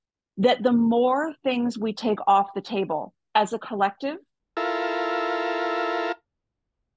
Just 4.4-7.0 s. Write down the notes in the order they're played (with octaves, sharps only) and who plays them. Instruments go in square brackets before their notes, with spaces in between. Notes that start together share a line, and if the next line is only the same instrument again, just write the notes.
[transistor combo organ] E4 F4 A4 A#4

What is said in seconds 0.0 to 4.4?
that the more things we take off the table as a collective,